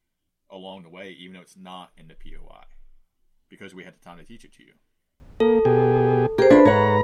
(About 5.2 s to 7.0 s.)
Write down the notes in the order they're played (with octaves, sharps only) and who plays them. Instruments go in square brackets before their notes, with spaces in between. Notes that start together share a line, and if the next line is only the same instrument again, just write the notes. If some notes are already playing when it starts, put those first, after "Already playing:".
[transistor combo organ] A#3 [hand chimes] A4
[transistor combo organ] B2 G4 G#4
[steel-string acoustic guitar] G4 [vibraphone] G#4 C5 [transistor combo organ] A#4
[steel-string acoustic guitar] D4 [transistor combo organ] F4 C5 [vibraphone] B4 B5
[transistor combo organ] G#2 A#5 [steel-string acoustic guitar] C#5 F#5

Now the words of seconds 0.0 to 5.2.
along the way, even though it's not in the POI, because we had the time to teach it to you.